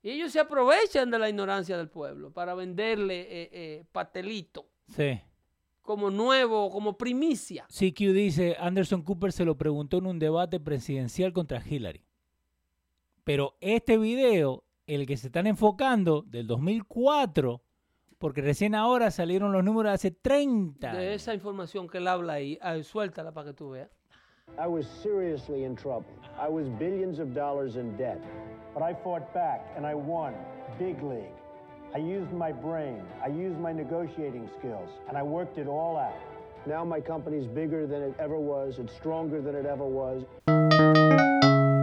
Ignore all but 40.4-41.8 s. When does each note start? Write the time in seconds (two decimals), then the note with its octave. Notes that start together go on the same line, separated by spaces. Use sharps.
40.48 D#3 E5
40.71 D#5
40.79 D#3
40.95 D#5
41.11 C#4
41.18 F#5
41.42 C#3 E5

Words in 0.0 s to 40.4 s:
Y ellos se aprovechan de la ignorancia del pueblo para venderle eh, pastelito Sí. como nuevo, como primicia. CQ dice, Anderson Cooper se lo preguntó en un debate presidencial contra Hillary. Pero este video, el que se están enfocando, del 2004, porque recién ahora salieron los números de hace 30. De esa información que él habla ahí, ah, suéltala para que tú veas. I was seriously in trouble. I was billions of dollars in debt. But I fought back and I won. Big league. I used my brain, I used my negotiating skills, and I worked it all out. Now my company's bigger than it ever was, it's stronger than it ever was,